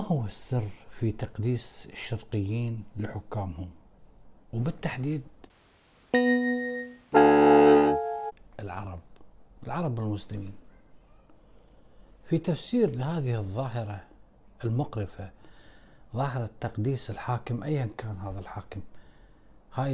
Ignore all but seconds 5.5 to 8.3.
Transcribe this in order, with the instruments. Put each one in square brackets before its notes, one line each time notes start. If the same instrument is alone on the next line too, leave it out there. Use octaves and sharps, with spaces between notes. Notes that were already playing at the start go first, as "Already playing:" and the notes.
[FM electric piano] B3 A#6
[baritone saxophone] D2 [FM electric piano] A4 F5 G#5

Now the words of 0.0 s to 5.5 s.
هو السر في تقديس الشرقيين لحكامهم؟ وبالتحديد